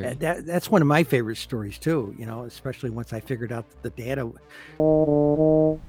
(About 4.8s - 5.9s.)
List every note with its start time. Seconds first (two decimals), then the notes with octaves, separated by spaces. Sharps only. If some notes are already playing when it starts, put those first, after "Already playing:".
Already playing: D#3
5.05 D3
5.37 D#3